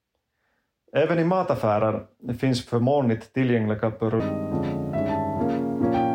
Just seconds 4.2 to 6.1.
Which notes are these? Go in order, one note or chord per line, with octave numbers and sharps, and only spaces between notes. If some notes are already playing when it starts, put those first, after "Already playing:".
Already playing: G2 D#3 G#3 C4 D#5
F2 D3 F3 G#3 C#4
G2 D#3 G#3 C#4 E5
A5
C#3 F3 A#3 C#4
A#2 F3 A#3 C#4
G5